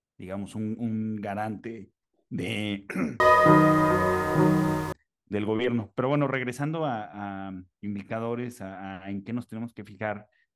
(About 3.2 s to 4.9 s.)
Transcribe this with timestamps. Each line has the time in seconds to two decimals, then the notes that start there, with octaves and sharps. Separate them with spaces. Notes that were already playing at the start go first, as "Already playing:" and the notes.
Already playing: F#2 B4 D#5
3.46 D#3 F#3
3.90 F#2
4.35 D#3 F#3